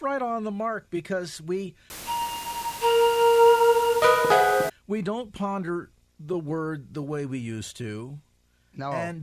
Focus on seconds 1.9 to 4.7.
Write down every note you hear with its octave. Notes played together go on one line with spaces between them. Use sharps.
A#5
A#4 A#5
A#4 B4 D#5
G#4 C5 E5 F#5